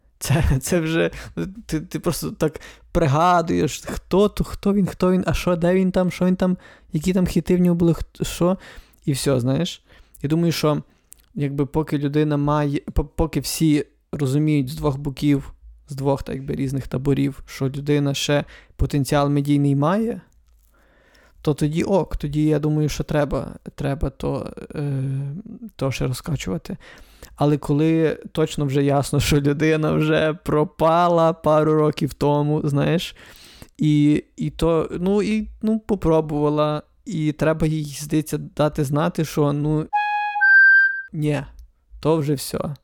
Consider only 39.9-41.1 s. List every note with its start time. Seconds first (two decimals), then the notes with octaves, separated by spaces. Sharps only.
39.93 G#5
40.41 G6